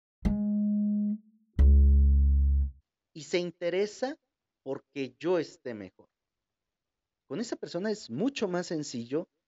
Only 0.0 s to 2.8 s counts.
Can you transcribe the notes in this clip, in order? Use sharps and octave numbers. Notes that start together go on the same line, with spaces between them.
G#3
C#2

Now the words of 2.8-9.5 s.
y se interesa porque yo esté mejor. Con esa persona es mucho más sencillo